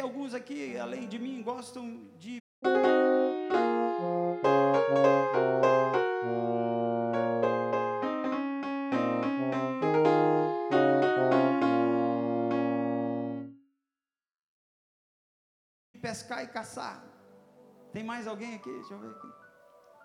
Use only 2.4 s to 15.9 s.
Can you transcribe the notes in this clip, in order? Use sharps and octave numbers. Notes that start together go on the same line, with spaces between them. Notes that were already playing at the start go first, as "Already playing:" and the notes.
C4 F#4
G#4
D#4 F#4
F#4
A#3 F4 G#4
F3
C#3 G#4 C5
A#4 C#5
C#3
C#5
G#4 C5
C3 F#4 A#4
G#4 C5
F#4 A#4
A#2
A#4 C#5
G#4 C5
G#4 C5
C4 D#4
C4
C#4
C#4
A#2 C4 D#4
C#4
C3
C4
D#3 G#4
A#4
F4 G#4
C#3 D#4 F#4
D#4 F#4
C3
C#4 F4
A#2 C#4 F4
C#4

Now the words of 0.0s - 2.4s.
alguns aqui, além de mim, gostam de